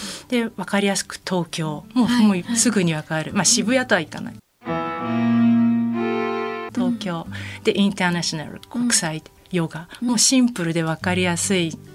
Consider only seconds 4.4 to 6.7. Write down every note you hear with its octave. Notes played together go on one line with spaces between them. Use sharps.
E2 E3 B3
A#2 A#3 E4
F4 G4 A4